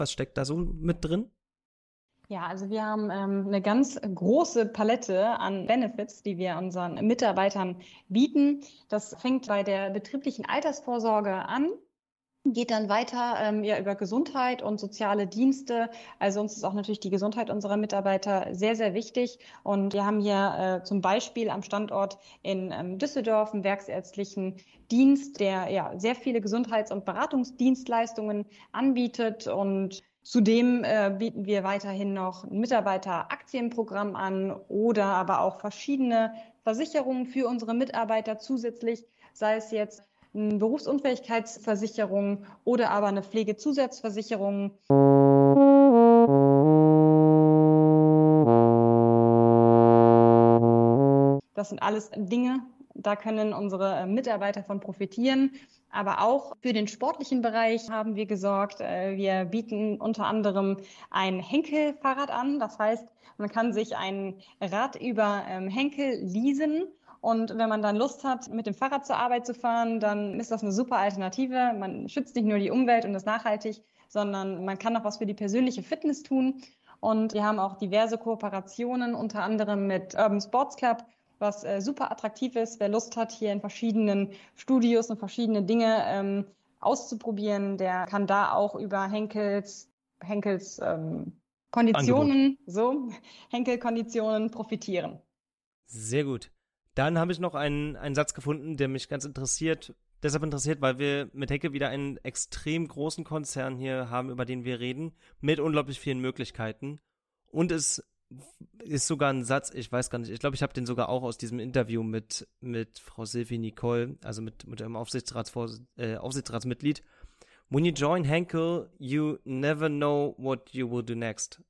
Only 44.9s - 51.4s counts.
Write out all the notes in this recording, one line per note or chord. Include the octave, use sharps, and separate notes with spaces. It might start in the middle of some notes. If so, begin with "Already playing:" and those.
Already playing: C#3
C#4
A#3
C#3
D#3
A#2
A#2
C#3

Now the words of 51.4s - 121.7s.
Das sind alles Dinge, da können unsere Mitarbeiter von profitieren. Aber auch für den sportlichen Bereich haben wir gesorgt. Äh, wir bieten unter anderem ein Henkel-Fahrrad an. Das heißt, man kann sich ein Rad über ähm, Henkel leasen. Und wenn man dann Lust hat, mit dem Fahrrad zur Arbeit zu fahren, dann ist das eine super Alternative. Man schützt nicht nur die Umwelt und ist nachhaltig, sondern man kann auch was für die persönliche Fitness tun. Und wir haben auch diverse Kooperationen, unter anderem mit Urban Sports Club was äh, super attraktiv ist. Wer Lust hat, hier in verschiedenen Studios und verschiedene Dinge ähm, auszuprobieren, der kann da auch über Henkels, Henkels ähm, Konditionen, Angebot. so, Henkel-Konditionen profitieren. Sehr gut. Dann habe ich noch einen, einen Satz gefunden, der mich ganz interessiert. Deshalb interessiert, weil wir mit Henkel wieder einen extrem großen Konzern hier haben, über den wir reden, mit unglaublich vielen Möglichkeiten. Und es ist sogar ein Satz, ich weiß gar nicht, ich glaube, ich habe den sogar auch aus diesem Interview mit, mit Frau Sylvie Nicole, also mit, mit einem Aufsichtsratsvors äh, Aufsichtsratsmitglied. When you join Henkel, you never know what you will do next.